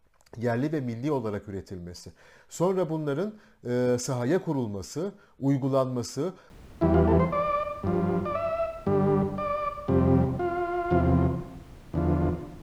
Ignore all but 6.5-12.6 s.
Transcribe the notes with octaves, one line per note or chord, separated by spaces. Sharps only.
E2 E3 G3 E4
F4
A4
C5
D5
G2 F3
D5
E5
G2 D3 G3
D5
F2 C3 G3
F4
E2 C3 F3
E2 D3 F3